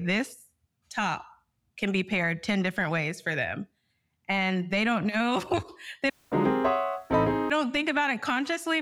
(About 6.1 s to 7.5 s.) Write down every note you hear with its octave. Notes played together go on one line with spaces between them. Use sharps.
D3 F3 F#3 G#3 D#4
C4 G4 G#4 A#4
C#5 E5 F#5 C6 D#6
A1 C4 D#4 A4 D#5 B5
C4 D#4 G#4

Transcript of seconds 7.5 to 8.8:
don't think about it consciously